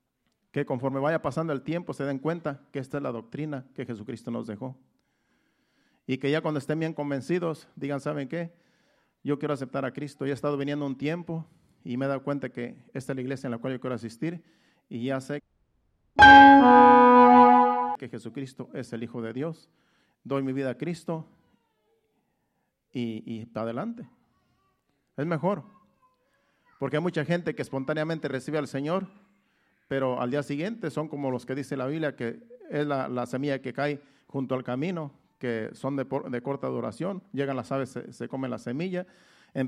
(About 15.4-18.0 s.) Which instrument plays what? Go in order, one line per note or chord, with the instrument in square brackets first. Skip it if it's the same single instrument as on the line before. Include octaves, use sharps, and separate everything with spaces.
[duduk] C#4 [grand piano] G#5 G6
[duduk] B3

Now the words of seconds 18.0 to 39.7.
que Jesucristo es el Hijo de Dios. Doy mi vida a Cristo y, y adelante. Es mejor. Porque hay mucha gente que espontáneamente recibe al Señor, pero al día siguiente son como los que dice la Biblia, que es la, semilla que cae junto al camino, que son de, de corta duración. Llegan las aves, se, se comen la semilla. En